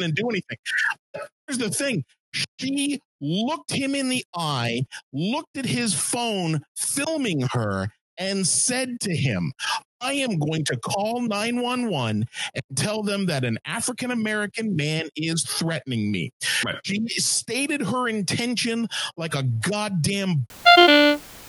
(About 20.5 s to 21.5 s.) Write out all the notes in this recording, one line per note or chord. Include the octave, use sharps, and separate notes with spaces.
F5
F4
D4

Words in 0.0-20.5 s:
and do anything. Here's the thing: she looked him in the eye, looked at his phone, filming her, and said to him, I am going to call 911 and tell them that an African American man is threatening me. Right. She stated her intention like a goddamn